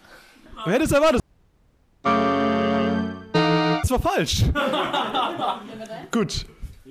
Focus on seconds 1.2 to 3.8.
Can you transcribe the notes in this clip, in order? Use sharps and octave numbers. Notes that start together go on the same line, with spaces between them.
F#2 C#3 A3 D6 G6
E3 D#4 A4 F5 F#5 D6